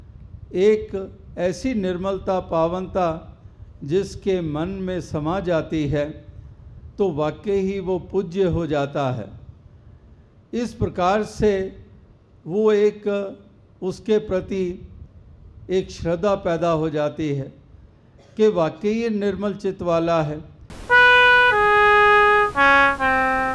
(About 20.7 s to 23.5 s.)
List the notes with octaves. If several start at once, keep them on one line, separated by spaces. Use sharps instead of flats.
B4
G#4
C#4
C4